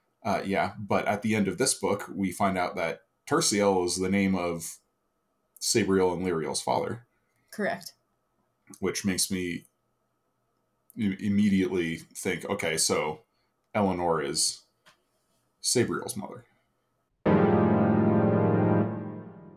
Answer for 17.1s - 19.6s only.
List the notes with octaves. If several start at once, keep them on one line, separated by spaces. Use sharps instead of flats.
F#2 A2 D#3 F3 G3 G#3